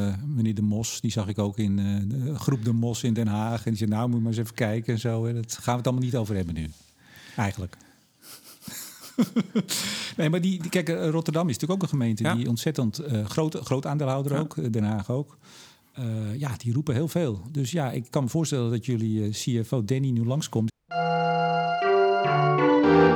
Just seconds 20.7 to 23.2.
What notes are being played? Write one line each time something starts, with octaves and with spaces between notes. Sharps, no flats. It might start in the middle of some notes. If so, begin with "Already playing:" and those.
E3 F5
G3 G4
D3 F#4
D4 B4
E2 E3 A#3 G4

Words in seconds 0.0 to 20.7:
meneer De Mos. Die zag ik ook in de groep De Mos in Den Haag. En die zei, nou, moet maar eens even kijken en zo. En dat gaan we het allemaal niet over hebben nu. Eigenlijk. nee, maar die, die, kijk, eh, Rotterdam is natuurlijk ook een gemeente die ontzettend uh, groot, groot aandeelhouder ook, eh, Den Haag ook. Uh, ja, die roepen heel veel. Dus ja, ik kan me voorstellen dat jullie uh, CFO Danny nu langskomt.